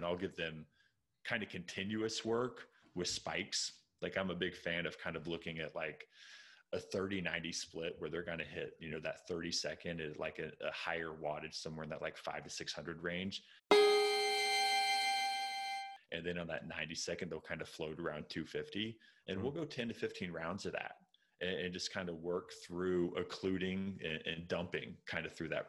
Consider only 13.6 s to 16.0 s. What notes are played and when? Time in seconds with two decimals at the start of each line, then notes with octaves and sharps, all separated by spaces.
13.71 G#4 G5 C7